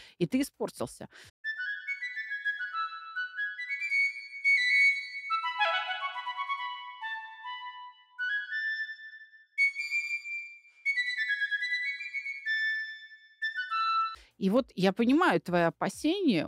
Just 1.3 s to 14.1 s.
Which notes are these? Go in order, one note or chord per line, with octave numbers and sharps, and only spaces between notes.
A6
F#6
G#6
C#7
B6
A6
G#6
G#6
F#6
E6
F#6
G#6
B6
C#7
D7
C#7
C#7
B6
C#7
E6
B5
G#5
E5
F#5
F#5
C#6
B5
B5
C#6
C#6
B5
A5
B5
F#6
G#6
A6
C#7
D7
C#7
B6
B6
A6
G#6
G#6
G#6
B6
B6
C#7
D7
C#7
C#7
A6
A6
F#6
E6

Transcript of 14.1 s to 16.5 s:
И вот я понимаю твои опасения.